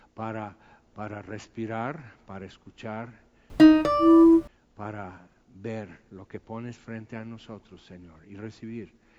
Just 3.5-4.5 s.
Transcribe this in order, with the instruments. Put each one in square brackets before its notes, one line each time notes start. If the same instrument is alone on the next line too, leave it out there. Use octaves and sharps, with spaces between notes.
[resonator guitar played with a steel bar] D#4
D5
[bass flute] E4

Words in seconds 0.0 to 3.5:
para, para respirar, para escuchar,